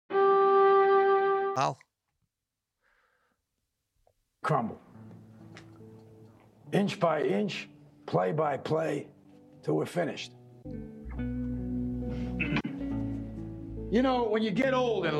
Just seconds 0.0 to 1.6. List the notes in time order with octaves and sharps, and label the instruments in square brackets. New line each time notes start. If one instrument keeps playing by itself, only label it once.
[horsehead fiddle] G4